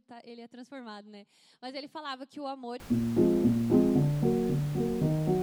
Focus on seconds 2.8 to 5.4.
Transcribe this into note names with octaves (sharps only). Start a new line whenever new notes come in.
A#2
F3 G#3 C4
A#2
F3 G#3 C4
D3
F#3 A#3
D3
F#3 A#3
D#3
F#3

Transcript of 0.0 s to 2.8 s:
tá, ele é transformado, né? Mas ele falava que o amor